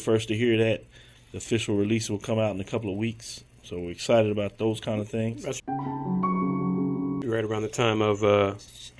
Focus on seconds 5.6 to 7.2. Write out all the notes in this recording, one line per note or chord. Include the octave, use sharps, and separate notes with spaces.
C#3 G5
B5
C#3 A5
F#3
F#3 C#6
C#3
F#3
C#3
C#3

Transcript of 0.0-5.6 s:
the first to hear that. The official release will come out in a couple of weeks. So we're excited about those kind of things. That's